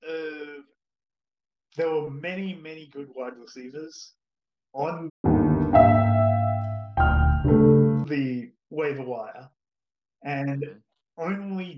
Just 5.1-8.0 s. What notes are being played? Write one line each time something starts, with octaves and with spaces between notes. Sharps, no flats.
G1 D#2
G#2 A#3 D4 E5 F5 G5
D#1 D2 G5 F6
G2 C#3 A3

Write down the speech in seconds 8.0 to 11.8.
the waiver wire, and only